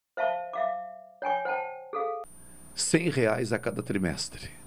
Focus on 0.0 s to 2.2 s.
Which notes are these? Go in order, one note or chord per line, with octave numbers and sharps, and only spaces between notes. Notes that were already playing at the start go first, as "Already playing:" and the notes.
C5 E5 F5 A5 C#6
E5 F5 D6
C#5 G5 G#5 C#6
C5 F#5 G5 A5
G#4 A4 F5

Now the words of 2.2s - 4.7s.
100 reais a cada trimestre.